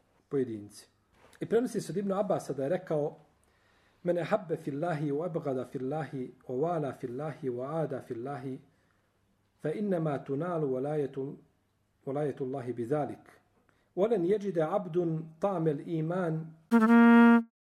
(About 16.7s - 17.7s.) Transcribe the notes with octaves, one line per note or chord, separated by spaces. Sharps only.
A#3
A3
A#3